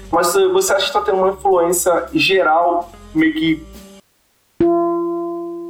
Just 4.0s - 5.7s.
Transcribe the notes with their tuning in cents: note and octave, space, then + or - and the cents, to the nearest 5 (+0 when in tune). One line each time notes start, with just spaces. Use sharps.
F4 -40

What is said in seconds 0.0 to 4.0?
mas você acha que tá tendo uma influência geral, meio que